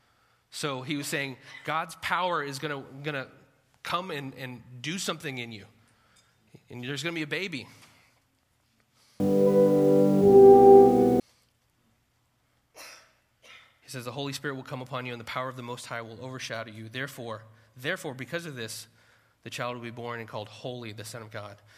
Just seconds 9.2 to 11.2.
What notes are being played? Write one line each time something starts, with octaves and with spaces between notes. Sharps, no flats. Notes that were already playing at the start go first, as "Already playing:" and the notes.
Already playing: G2 D3 G3 B3
B4
C2 B2 B3 G4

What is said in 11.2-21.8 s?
He says, The Holy Spirit will come upon you, and the power of the Most High will overshadow you. Therefore, therefore, because of this, the child will be born and called Holy, the Son of God.